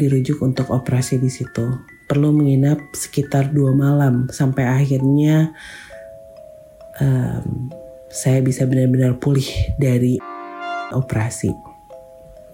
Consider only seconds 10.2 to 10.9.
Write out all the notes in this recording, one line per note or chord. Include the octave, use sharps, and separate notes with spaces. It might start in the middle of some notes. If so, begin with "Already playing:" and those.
Already playing: G3 D4 F4
F5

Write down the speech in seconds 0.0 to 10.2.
dirujuk untuk operasi di situ. Perlu menginap sekitar dua malam sampai akhirnya um, saya bisa benar-benar pulih dari